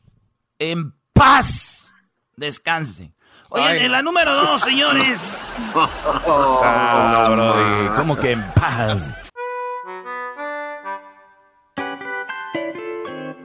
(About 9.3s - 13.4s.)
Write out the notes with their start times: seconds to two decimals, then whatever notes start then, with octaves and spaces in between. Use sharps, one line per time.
9.37 B4
9.86 F#3
10.05 B3
10.38 D4
10.85 G3
11.78 C#4 G4 B4 F#5
12.01 G4 B4
12.29 A5 C6 G6
12.55 E4 C#5 D5
12.75 F4 A4
13.05 D#3 C4 C5 C#5 C#6